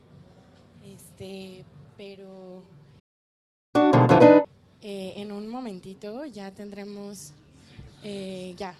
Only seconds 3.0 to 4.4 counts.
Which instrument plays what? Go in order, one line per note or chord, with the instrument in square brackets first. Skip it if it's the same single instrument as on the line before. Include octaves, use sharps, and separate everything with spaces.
[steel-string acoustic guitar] D4 F#4
B2 D3 D#3 F3 G3 G#3
F2 D3 E3 F3
E3 D4 D#4 B4